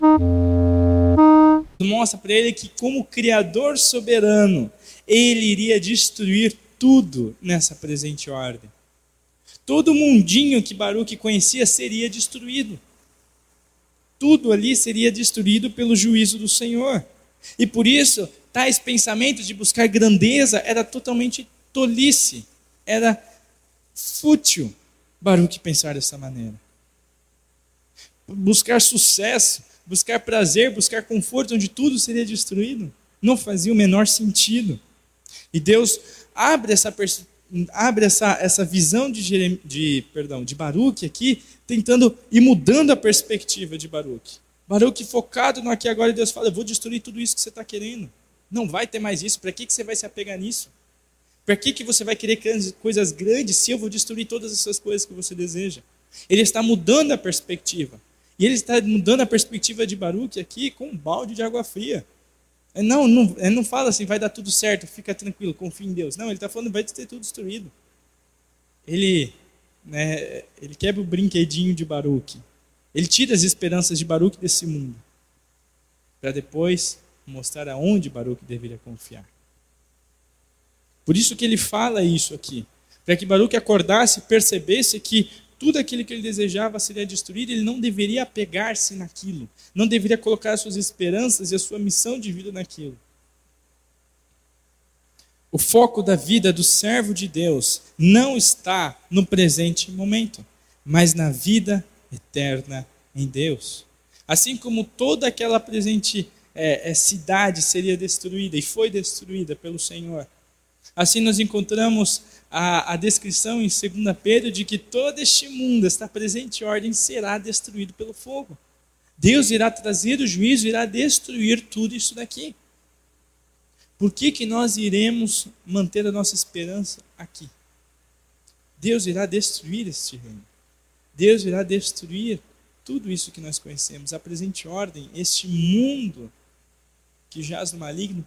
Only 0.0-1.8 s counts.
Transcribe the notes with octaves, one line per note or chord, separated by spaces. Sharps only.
D#4
F2
D#4